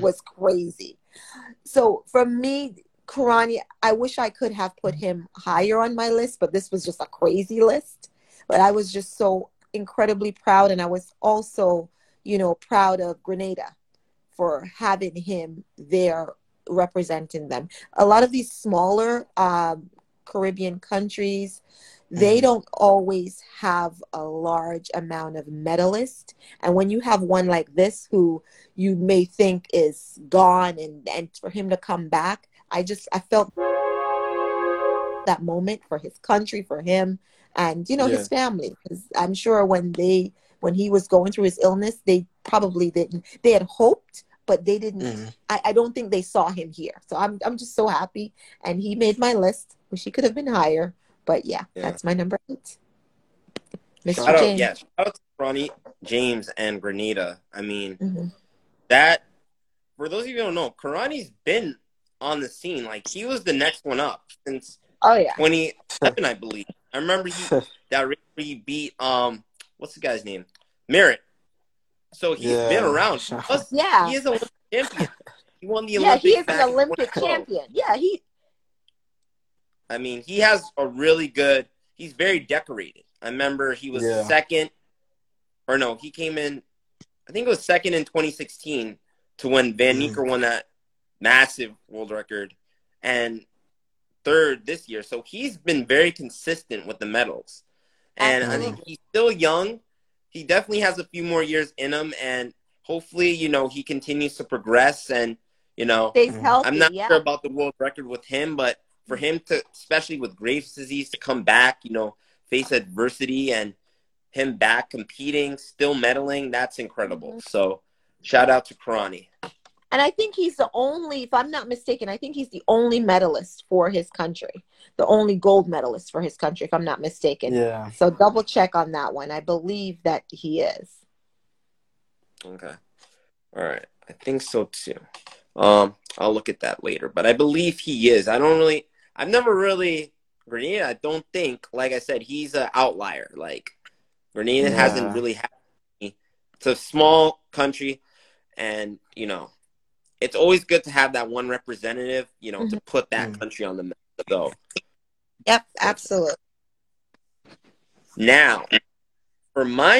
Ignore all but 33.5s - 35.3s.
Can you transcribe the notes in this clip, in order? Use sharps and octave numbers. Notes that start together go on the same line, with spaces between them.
F4 G#4 C5 C#5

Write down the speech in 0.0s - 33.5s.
was crazy. So for me, Kirani, I wish I could have put him higher on my list, but this was just a crazy list. But I was just so incredibly proud, and I was also, you know, proud of Grenada for having him there representing them. A lot of these smaller um, Caribbean countries, they Mhm. don't always have a large amount of medalists. And when you have one like this who you may think is gone and, and for him to come back, I just I felt